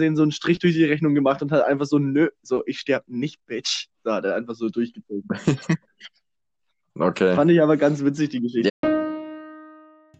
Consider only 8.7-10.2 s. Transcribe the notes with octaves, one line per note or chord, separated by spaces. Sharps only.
D#4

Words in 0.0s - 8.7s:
den so einen Strich durch die Rechnung gemacht und hat einfach so, nö, so, ich sterb nicht, Bitch. Da hat er einfach so durchgezogen. Okay. Fand ich aber ganz witzig, die Geschichte.